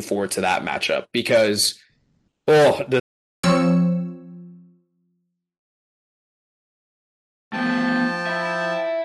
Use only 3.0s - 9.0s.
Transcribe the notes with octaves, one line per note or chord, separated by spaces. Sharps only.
F3 C4 C#5 E6 C#7
F3 A3 B3 G5 A5
E5 B5